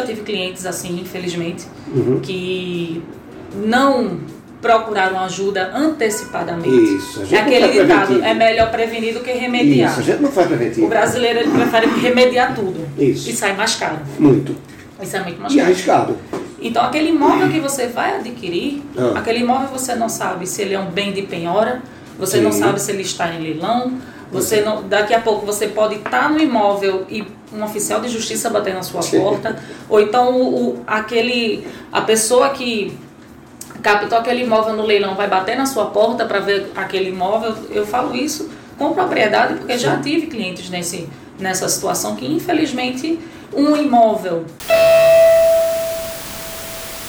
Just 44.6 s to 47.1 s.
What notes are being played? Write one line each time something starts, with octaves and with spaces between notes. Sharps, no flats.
D5 E5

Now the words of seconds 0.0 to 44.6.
tive clientes assim, infelizmente, Uhum. que não procuraram ajuda antecipadamente. Isso, a gente É não aquele faz ditado, preventivo. é melhor prevenir do que remediar. Isso, a gente não faz preventivo. O brasileiro ele prefere remediar tudo. Isso. E sai mais caro. Muito. Isso é muito mais E caro. arriscado. Então, aquele imóvel que você vai adquirir, Ah. aquele imóvel você não sabe se ele é um bem de penhora, você Sim. não sabe se ele está em leilão, você não, daqui a pouco você pode estar no imóvel e um oficial de justiça bater na sua porta, ou então o, o- aquele, a pessoa que captou aquele imóvel no leilão vai bater na sua porta para ver aquele imóvel. Eu falo isso com propriedade porque já tive clientes nesse, nessa situação que infelizmente um imóvel